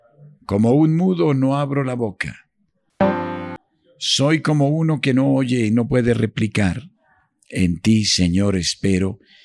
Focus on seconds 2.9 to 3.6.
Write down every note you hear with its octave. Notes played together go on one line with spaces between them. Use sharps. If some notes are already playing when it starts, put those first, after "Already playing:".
G2 F3 G3 C4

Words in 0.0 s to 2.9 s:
Como un mudo, no abro la boca.